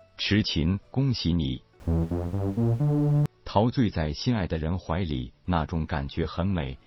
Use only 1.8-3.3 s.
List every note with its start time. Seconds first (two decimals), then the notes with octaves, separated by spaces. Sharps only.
1.87 E2
2.11 F2
2.33 G2
2.57 A#2
2.80 D3